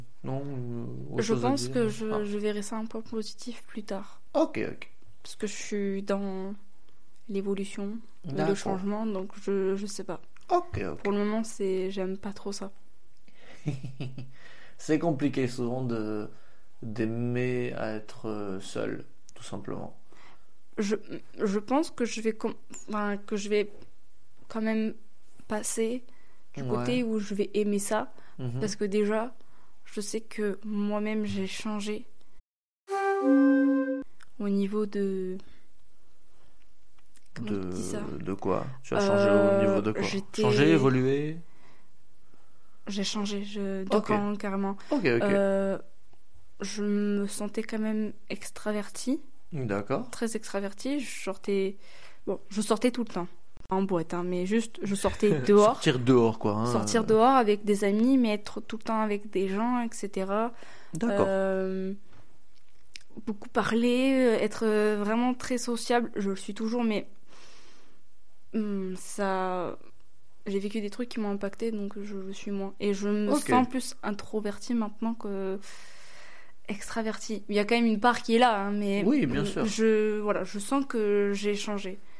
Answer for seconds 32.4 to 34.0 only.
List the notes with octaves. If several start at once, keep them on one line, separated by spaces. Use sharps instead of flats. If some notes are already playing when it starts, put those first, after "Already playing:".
G4
C#4 C5